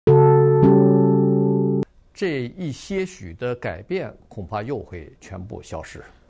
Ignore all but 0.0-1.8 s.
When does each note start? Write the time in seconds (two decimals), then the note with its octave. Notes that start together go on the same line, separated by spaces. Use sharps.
0.07 C#3 F#4 A4
0.62 G3 C#4 G4